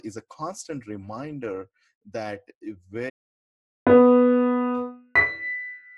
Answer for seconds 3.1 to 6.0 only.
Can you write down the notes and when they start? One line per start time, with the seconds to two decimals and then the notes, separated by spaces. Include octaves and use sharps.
3.87 B3
5.15 B6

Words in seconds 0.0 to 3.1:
is a constant reminder that where